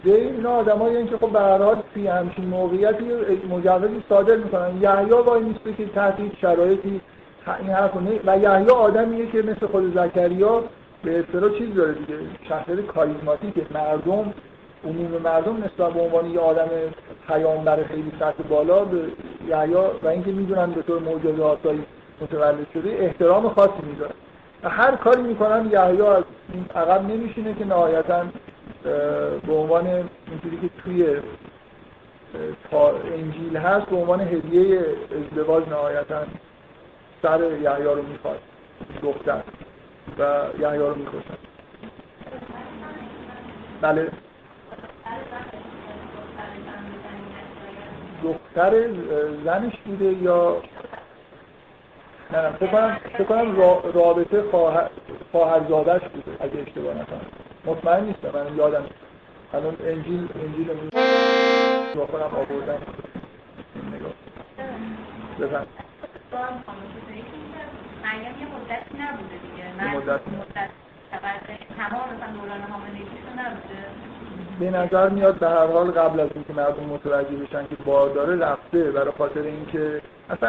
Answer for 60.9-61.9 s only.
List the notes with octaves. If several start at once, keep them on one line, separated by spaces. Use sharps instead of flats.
A#3 C4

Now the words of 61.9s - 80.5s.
با خودم آوردم این نگاه. بفهم مریم یه مدت نبوده دیگه مدت. مدت تمام مثلا دوران حاملگیشون نبوده. به نظر میاد به هر حال قبل از اینکه مردم متوجه بشن که بارداره رفته برای خاطر اینکه اصلا